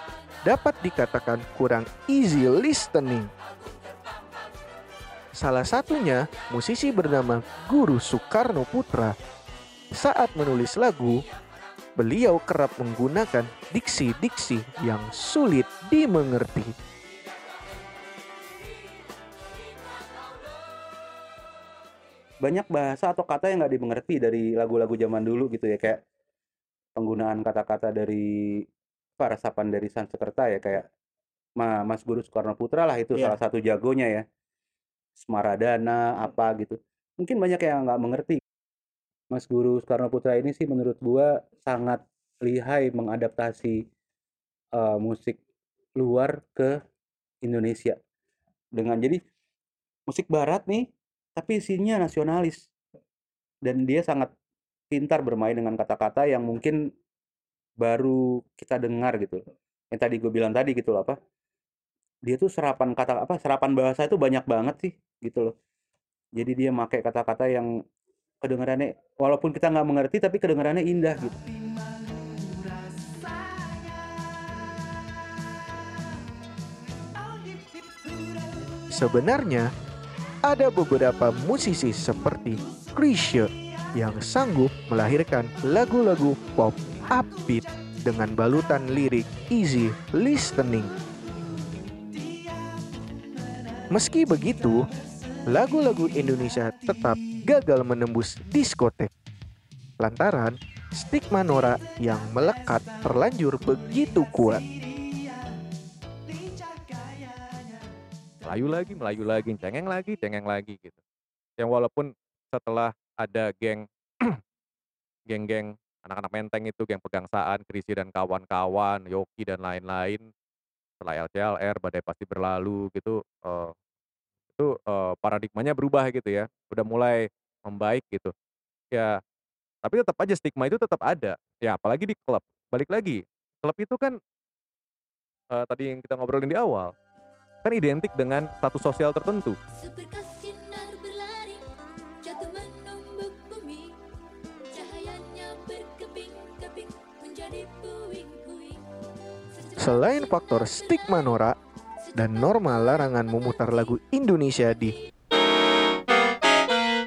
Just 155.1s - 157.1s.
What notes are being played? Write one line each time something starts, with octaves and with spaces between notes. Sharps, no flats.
E3 F#3 A3 C#4 D#4 A#4
G3 A#3 B3
F#3 C#4 D#4 E4 G#4 D#5
A#3 B4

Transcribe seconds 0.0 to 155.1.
dapat dikatakan kurang easy listening. Salah satunya musisi bernama Guru Soekarno Putra. Saat menulis lagu, beliau kerap menggunakan diksi-diksi yang sulit dimengerti. Banyak bahasa atau kata yang nggak dimengerti dari lagu-lagu zaman dulu gitu ya kayak penggunaan kata-kata dari para sapan dari Sansekerta ya kayak Mas Guru Soekarno Putra lah itu yeah. salah satu jagonya ya. Semaradana apa gitu. Mungkin banyak yang nggak mengerti Mas Guru Soekarno Putra ini sih menurut gua sangat lihai mengadaptasi uh, musik luar ke Indonesia dengan jadi musik barat nih tapi isinya nasionalis dan dia sangat pintar bermain dengan kata-kata yang mungkin baru kita dengar gitu. Yang tadi gue bilang tadi gitu loh apa dia tuh serapan kata apa serapan bahasa itu banyak banget sih gitu loh. Jadi dia pakai kata-kata yang kedengarannya walaupun kita nggak mengerti tapi kedengarannya indah gitu. Sebenarnya, ada beberapa musisi seperti Chrisye yang sanggup melahirkan lagu-lagu pop upbeat dengan balutan lirik easy listening. Meski begitu, lagu-lagu Indonesia tetap gagal menembus diskotek. Lantaran stigma Nora yang melekat terlanjur begitu kuat. Melayu lagi, Melayu lagi, cengeng lagi, cengeng lagi gitu. Yang walaupun setelah ada geng geng-geng anak-anak menteng itu, geng pegangsaan, Krisi dan kawan-kawan, Yoki dan lain-lain, setelah LCLR, badai pasti berlalu gitu, uh, itu uh, paradigmanya berubah gitu ya, udah mulai membaik gitu. Ya, tapi tetap aja stigma itu tetap ada. Ya, apalagi di klub. Balik lagi, klub itu kan uh, tadi yang kita ngobrolin di awal, kan identik dengan status sosial tertentu. Selain faktor stigma norak, dan norma larangan memutar lagu Indonesia di